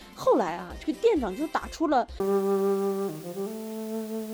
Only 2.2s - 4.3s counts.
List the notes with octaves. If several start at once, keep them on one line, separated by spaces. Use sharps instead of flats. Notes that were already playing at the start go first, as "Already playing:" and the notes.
Already playing: G3
D#3
F3
G3
A3